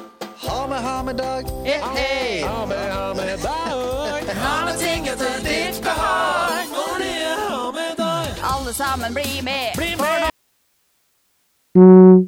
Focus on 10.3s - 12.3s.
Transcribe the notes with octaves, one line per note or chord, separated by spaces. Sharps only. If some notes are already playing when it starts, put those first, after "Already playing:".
F#3